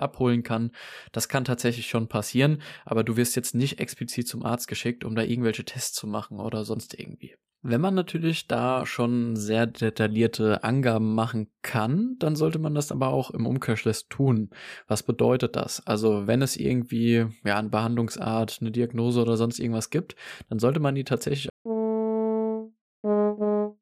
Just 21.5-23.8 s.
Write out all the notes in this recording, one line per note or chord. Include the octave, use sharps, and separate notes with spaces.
A3
G#3
G#3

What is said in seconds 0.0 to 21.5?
abholen kann. Das kann tatsächlich schon passieren, aber du wirst jetzt nicht explizit zum Arzt geschickt, um da irgendwelche Tests zu machen oder sonst irgendwie. Wenn man natürlich da schon sehr detaillierte Angaben machen kann, dann sollte man das aber auch im Umkehrschluss tun. Was bedeutet das? Also wenn es irgendwie ja eine Behandlungsart, eine Diagnose oder sonst irgendwas gibt, dann sollte man die tatsächlich